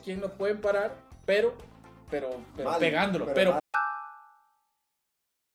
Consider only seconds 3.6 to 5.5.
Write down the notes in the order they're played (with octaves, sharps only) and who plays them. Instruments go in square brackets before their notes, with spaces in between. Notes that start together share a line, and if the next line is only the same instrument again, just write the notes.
[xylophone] G#5 A5 D6 E6 F#6 G6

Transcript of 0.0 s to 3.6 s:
quien lo pueden parar, pero, pero, pero Mal, pegándolo, pero pero,